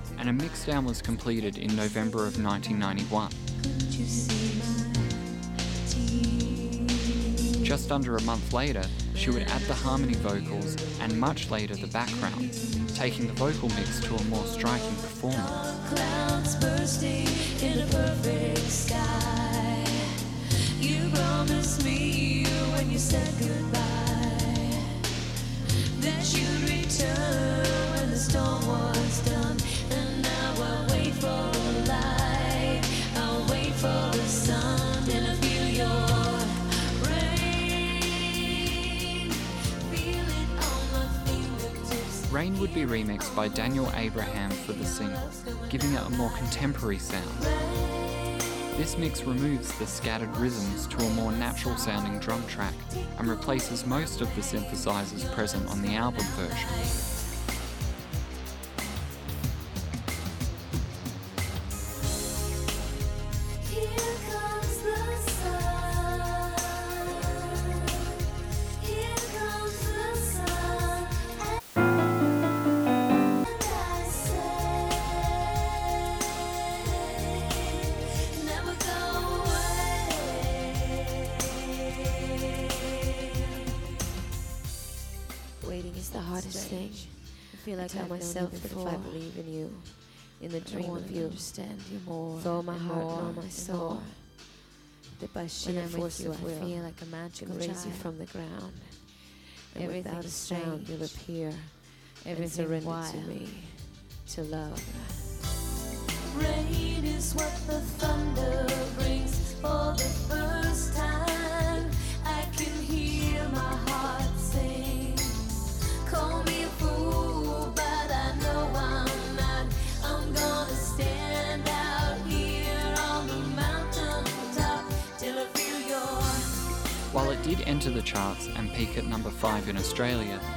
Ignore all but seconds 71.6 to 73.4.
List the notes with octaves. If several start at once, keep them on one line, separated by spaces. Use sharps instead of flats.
A2 E3 B3 F4
E4
D4
E4
D4
B3
D3 G3 B3 C4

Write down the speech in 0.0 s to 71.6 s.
and a mixdown was completed in November of 1991. Just under a month later, she would add the harmony vocals and much later the backgrounds, taking the vocal mix to a more striking performance. Rain would be remixed by Daniel Abraham for the single, giving it a more contemporary sound. This mix removes the scattered rhythms to a more natural sounding drum track and replaces most of the synthesizers present on the album version.